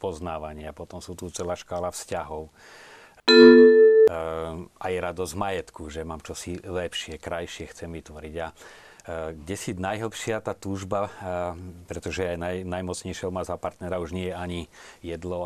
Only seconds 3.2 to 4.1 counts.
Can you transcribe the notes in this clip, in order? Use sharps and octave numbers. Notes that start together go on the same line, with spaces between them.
B3 F4 A4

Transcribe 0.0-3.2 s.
poznávania. Potom sú tu celá škála vzťahov